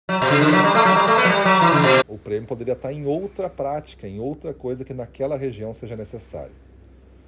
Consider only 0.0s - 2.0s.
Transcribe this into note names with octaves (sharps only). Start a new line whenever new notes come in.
F#3
B2
C#3
D3
E3
F#3
G3
A3
F#3
G3
A3
B3
F#3
G3
F#3
E3
C#3
B2